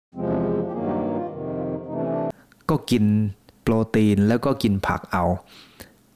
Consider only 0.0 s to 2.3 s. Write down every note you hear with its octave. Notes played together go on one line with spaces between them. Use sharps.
E2 C3 F3 G#3 C4
D4
E4
G4
G2 D#3 F#3 A#3 G#4
G4
F4
F2 C3 D#3
F4
D#4
C3 E3 A3 D#4
D4
C#4
D4